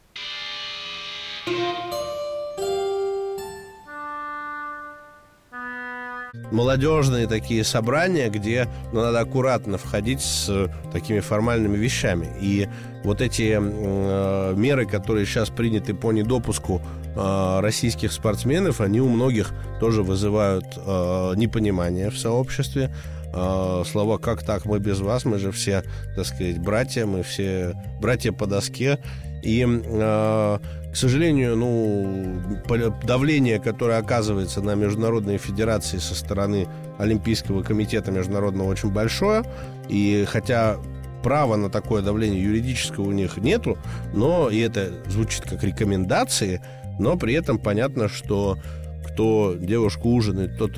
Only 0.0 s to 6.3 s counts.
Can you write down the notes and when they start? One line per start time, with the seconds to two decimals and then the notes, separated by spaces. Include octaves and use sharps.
0.16 G#4 D5
1.47 D#3 F4
1.92 D5
2.58 G4 F5
3.38 A5
3.88 D4
5.53 B3